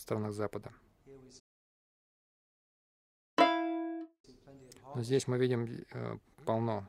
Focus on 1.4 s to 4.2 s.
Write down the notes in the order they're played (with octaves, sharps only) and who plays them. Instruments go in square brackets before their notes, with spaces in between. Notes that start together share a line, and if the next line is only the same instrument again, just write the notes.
[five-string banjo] E4 F5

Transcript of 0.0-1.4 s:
странах Запада.